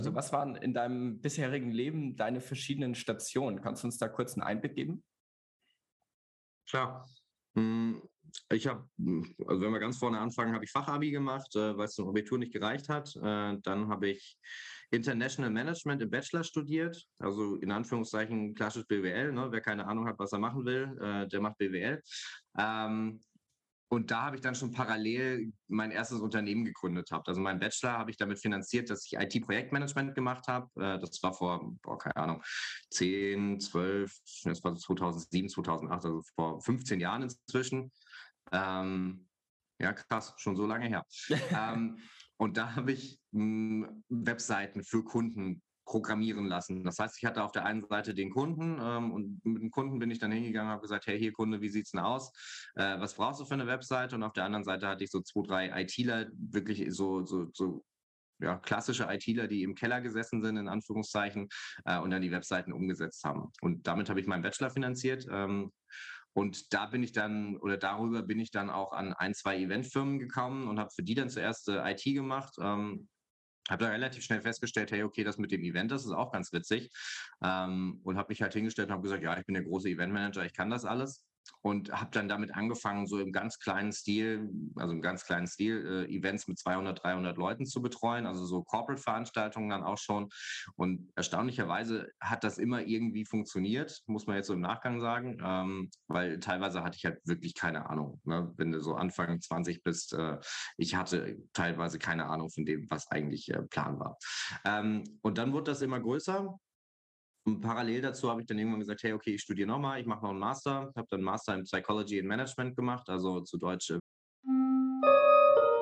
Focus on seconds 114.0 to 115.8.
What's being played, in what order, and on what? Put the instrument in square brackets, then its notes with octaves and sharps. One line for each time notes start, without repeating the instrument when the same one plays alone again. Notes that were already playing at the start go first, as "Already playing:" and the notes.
[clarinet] C4
[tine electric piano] C#5 D5 [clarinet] D#6
[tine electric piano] A#4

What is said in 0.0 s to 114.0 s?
Also, mhm. was waren in deinem bisherigen Leben deine verschiedenen Stationen? Kannst du uns da kurz einen Einblick geben? Klar. Hm, ich habe, also wenn wir ganz vorne anfangen, habe ich Fachabi gemacht, äh, weil es zum Abitur nicht gereicht hat. Äh, dann habe ich International Management im Bachelor studiert, also in Anführungszeichen klassisch BWL. Ne? Wer keine Ahnung hat, was er machen will, äh, der macht BWL. Ähm, und da habe ich dann schon parallel mein erstes Unternehmen gegründet habe. Also mein Bachelor habe ich damit finanziert, dass ich IT-Projektmanagement gemacht habe. Äh, das war vor, boah, keine Ahnung, 10, 12, das war 2007, 2008, also vor 15 Jahren inzwischen. Ähm, ja, krass, schon so lange her. ähm, und da habe ich mh, hm, Webseiten für Kunden programmieren lassen. Das heißt, ich hatte auf der einen Seite den Kunden ähm, und mit dem Kunden bin ich dann hingegangen und habe gesagt, hey, hier Kunde, wie sieht's denn aus? Äh, was brauchst du für eine Webseite? Und auf der anderen Seite hatte ich so zwei, drei ITler, wirklich so, so, so ja, klassische ITler, die im Keller gesessen sind, in Anführungszeichen, äh, und dann die Webseiten umgesetzt haben. Und damit habe ich meinen Bachelor finanziert. Ähm, und da bin ich dann, oder darüber bin ich dann auch an ein, zwei Eventfirmen gekommen und habe für die dann zuerst äh, IT gemacht. Ähm, habe da relativ schnell festgestellt, hey, okay, das mit dem Event, das ist auch ganz witzig. Ähm, und habe mich halt hingestellt und habe gesagt, ja, ich bin der große Eventmanager, ich kann das alles und habe dann damit angefangen, so im ganz kleinen Stil, also im ganz kleinen Stil, äh, Events mit 200, 300 Leuten zu betreuen, also so Corporate-Veranstaltungen dann auch schon. Und erstaunlicherweise hat das immer irgendwie funktioniert, muss man jetzt so im Nachgang sagen, ähm, weil teilweise hatte ich halt wirklich keine Ahnung. Ne? Wenn du so Anfang 20 bist, äh, ich hatte teilweise keine Ahnung von dem, was eigentlich äh, Plan war. Ähm, und dann wurde das immer größer und parallel dazu habe ich dann irgendwann gesagt, hey, okay, ich studiere nochmal, ich mache noch einen Master, habe dann Master in Psychology and Management gemacht, also zu Deutsch äh,